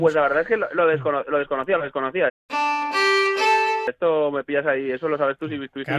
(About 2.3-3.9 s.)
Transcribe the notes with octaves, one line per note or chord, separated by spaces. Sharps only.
D4
G4
A4